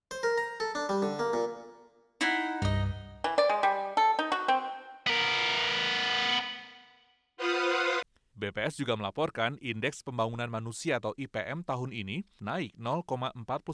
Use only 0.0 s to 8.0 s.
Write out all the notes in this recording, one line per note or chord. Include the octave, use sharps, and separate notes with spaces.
C5
A#4
A#5
A4
D4
G3
D3
A#3
A#2
D#4 E4 F#5
C2 G2 D#4 D#5
E3
D5
G#3
G3
A4
D#4
F#4
C4
B3 A#4
F4 B4 C5 F5 F#5 D#6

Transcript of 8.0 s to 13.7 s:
BPS juga melaporkan indeks pembangunan manusia atau IPM tahun ini naik 0,49